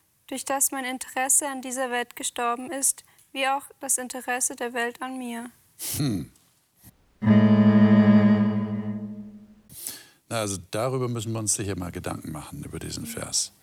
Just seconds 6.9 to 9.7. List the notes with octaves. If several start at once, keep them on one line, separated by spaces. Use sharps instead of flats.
A2 G#3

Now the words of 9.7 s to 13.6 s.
Na, also darüber müssen wir uns sicher mal Gedanken machen, über diesen Vers.